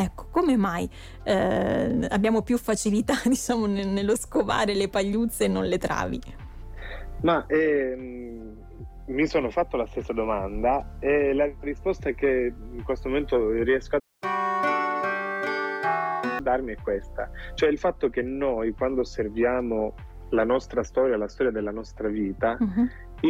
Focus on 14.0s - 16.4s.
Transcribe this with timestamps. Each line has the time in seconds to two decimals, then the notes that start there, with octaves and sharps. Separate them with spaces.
14.23 G3 F#4
14.63 D4 A4
15.03 G3 G4
15.43 D4 A4
15.83 E3 F#4
16.23 B3 F#4